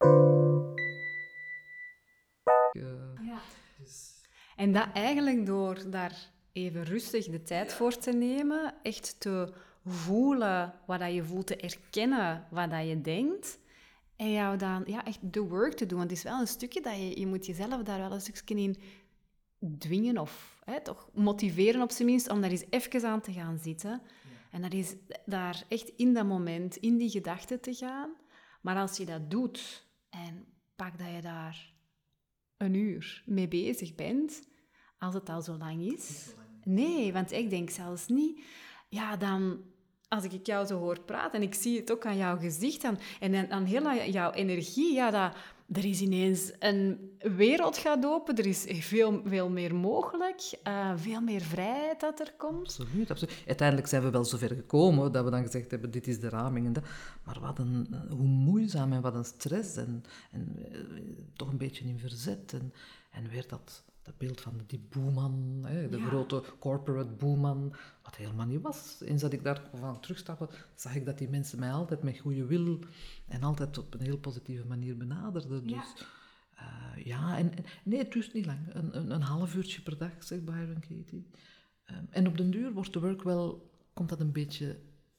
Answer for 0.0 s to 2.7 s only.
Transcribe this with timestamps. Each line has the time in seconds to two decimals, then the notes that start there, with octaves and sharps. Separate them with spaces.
0.01 D3 F4 B4 C5 D5
0.78 B6
2.47 B4 D#5 F#5 A5